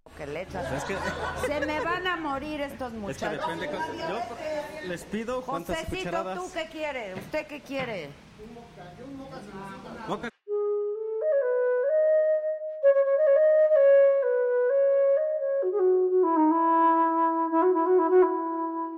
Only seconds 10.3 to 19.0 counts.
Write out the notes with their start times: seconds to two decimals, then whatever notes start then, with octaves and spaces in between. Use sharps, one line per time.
10.48 G#4
10.94 A4
11.21 D#5
11.32 C#5
11.41 B4
11.83 C#5
11.88 D#5
12.82 C#5
12.94 C#5
13.04 C#5
13.17 D#5
13.26 C#5
13.36 D#5
13.69 D#5
13.75 C#5
14.22 B4
14.69 C#5
15.16 D#5
15.39 C#5
15.62 F#4
15.71 G#4
15.79 F#4
16.10 F#4
16.23 E4
16.36 D#4
16.50 E4
17.51 E4
17.62 F#4
17.73 E4
17.86 F#4
17.98 E4
18.10 F#4
18.22 E4